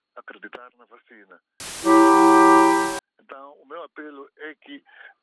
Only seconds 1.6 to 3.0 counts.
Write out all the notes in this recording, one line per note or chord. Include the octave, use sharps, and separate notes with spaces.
F#3 E4 G4